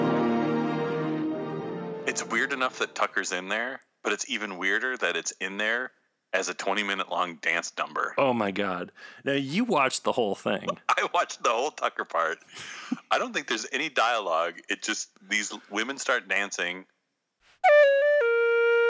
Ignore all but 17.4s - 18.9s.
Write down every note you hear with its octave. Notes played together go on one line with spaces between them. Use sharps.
F#5
D5
C#5
D5
A#4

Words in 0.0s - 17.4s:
It's weird enough that Tucker's in there, but it's even weirder that it's in there as a 20 minute long dance number. Oh my God. Now you watched the whole thing. I watched the whole Tucker part. I don't think there's any dialogue. It just, these women start dancing